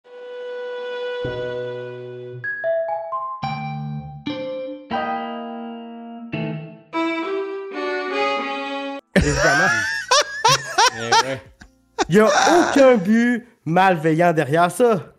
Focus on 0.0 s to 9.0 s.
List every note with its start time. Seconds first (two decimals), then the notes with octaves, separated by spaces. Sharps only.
0.10 B4
1.24 B2
2.44 G#6
2.64 E5
2.88 G#5
3.12 C6
3.43 D2 G5
4.27 D4 C5
4.91 A#3 E4 D#5 G5 B5
6.33 D#3 E3 A3
6.93 E4
7.25 G4
7.72 D4 F#4
8.10 C#4 G#4
8.39 C#4